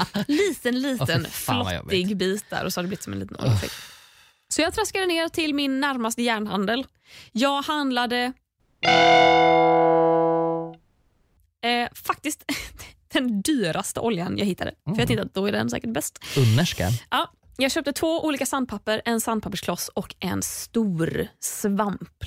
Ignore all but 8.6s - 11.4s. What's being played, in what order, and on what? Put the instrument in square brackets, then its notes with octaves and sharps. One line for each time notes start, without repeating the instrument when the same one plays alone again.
[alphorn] E3 [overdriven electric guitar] F5 F#5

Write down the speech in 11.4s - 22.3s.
eh, faktiskt den dyraste oljan jag hittade. För jag tänkte att då är den säkert bäst. Unnerska. Ja, jag köpte två olika sandpapper, en sandpapperskloss och en stor svamp.